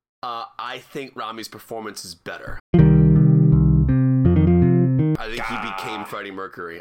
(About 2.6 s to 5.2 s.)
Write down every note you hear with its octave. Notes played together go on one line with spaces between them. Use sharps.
F3
C2 D#3 G3
C3
C2
C3
F2 F3
D#3
F3
C3
D#3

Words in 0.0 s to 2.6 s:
uh, I think Rami's performance is better.